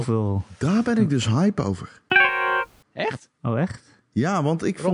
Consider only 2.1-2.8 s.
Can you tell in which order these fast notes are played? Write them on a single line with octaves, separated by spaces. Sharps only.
F#4 G5 C#5 C5 A#4